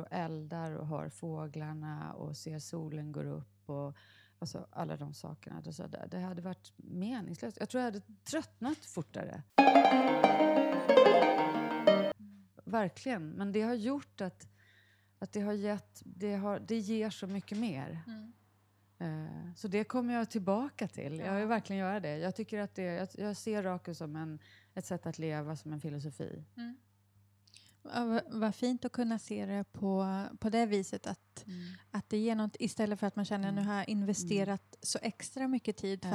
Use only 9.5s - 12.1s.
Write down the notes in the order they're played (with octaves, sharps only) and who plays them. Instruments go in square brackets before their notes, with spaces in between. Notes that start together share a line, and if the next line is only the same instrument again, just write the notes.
[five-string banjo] C#4 G#5
G5
C#4 F5
G5
C4
D#3
G#3 G5
D#4
C#4
F3
A#3 C#5
C5
F3 G#4
F5
D#4 G5
D#3
A#3
D#3
G3 D#5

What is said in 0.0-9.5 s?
och eldar och hör fåglarna och ser solen gå upp och alltså alla de sakerna. Det, det hade varit meningslöst. Jag tror jag hade tröttnat fortare.